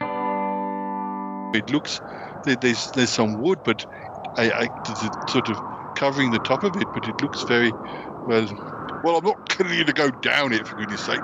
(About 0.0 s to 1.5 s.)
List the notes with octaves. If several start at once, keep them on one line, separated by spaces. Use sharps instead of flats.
G3 B3 D4